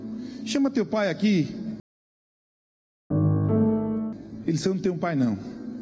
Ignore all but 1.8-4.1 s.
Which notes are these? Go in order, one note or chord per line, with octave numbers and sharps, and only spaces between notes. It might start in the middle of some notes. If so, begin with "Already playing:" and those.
G#1
A3